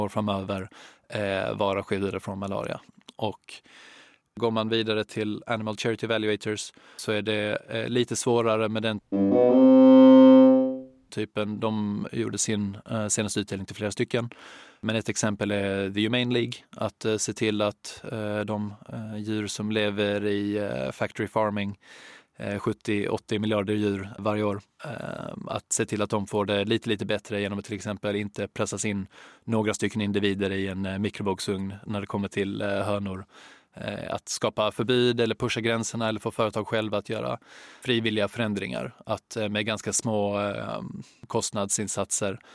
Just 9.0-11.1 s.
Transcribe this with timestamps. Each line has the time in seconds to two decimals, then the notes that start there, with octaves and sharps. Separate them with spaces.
9.12 G2
9.31 B2
9.50 C3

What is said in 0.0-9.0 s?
år framöver eh, vara skyddade från malaria. Och Går man vidare till Animal Charity Evaluators så är det eh, lite svårare med den